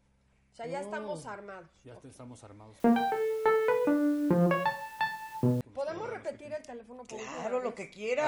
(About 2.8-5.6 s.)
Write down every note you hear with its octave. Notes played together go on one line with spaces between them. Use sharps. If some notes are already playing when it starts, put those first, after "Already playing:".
A#3
G5
A4
A4
B4
D4
F3
C#5
A5
A5
B2